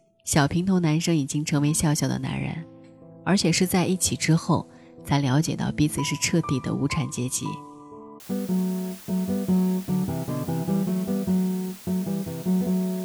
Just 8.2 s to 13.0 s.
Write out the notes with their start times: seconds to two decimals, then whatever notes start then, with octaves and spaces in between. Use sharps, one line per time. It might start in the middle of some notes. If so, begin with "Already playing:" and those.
8.29 G3 B3
8.48 F#3 A3
9.08 F#3 A3
9.28 G3 B3
9.48 F#3 A3
9.88 D3 F#3
10.08 C3 E3
10.28 B2 D3
10.47 C3 E3
10.67 E3 G3
10.86 F#3 A3
11.07 G3 B3
11.27 F#3 A3
11.87 F#3 A3
12.06 E3 G3
12.26 C3 E3
12.45 F#3 A3
12.60 B3
12.66 F#3 A3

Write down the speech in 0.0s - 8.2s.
小平头男生已经成为笑笑的男人，而且是在一起之后才了解到彼此是彻底的无产阶级。